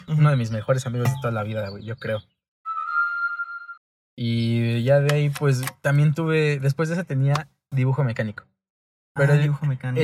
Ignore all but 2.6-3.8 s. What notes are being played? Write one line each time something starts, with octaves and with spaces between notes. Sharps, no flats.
E6
D#6
F6